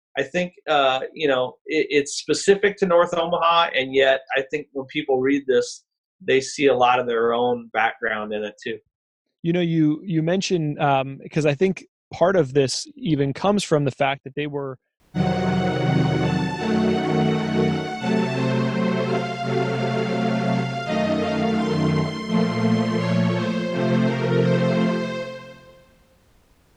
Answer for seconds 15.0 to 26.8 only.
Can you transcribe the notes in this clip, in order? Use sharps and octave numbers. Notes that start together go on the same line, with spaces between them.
F2 C3 D#3 F#3 F#5
F#5
A5
F#2 D#3 F#3 A3 F#5
C3 F#3 A3 A5
C5
C5
F5
C3 F#3 A3
F#2 D#3 A3 D#5
F5
C6
C6
A#2 F3 A3
C#5
C5
C3 F3 A3 C5
A#4
C5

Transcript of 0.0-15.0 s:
I think uh, you know it, it's specific to North Omaha, and yet I think when people read this, they see a lot of their own background in it too. You know, you you mentioned because um, I think part of this even comes from the fact that they were